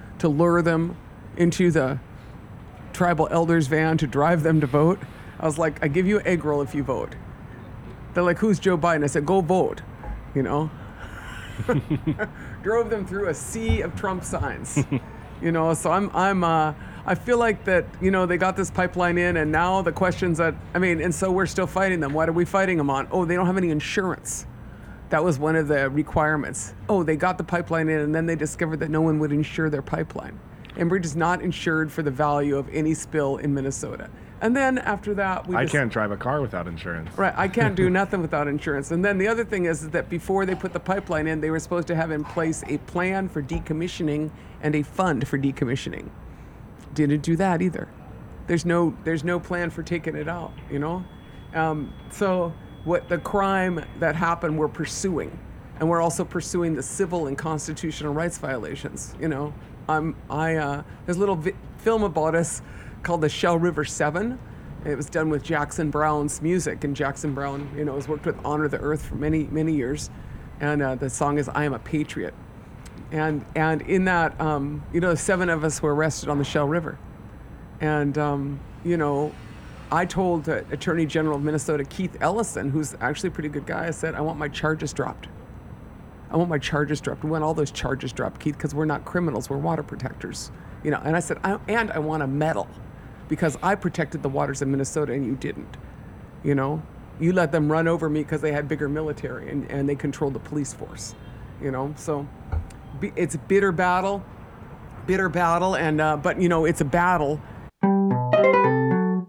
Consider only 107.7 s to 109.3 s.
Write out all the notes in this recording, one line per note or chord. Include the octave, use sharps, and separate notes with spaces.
G3
B2
G3 D#5
C5
B4
C3 A4
F#3